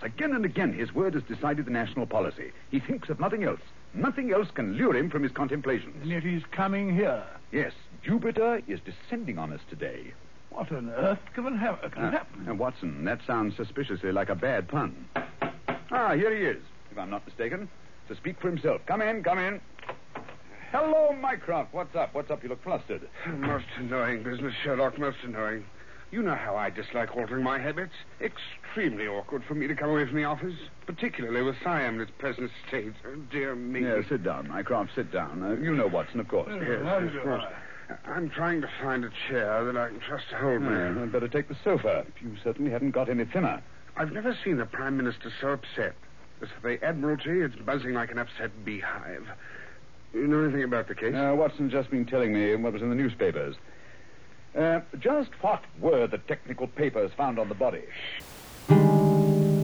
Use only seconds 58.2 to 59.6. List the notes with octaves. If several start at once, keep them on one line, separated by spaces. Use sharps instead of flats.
D3 D#3 G3 G#3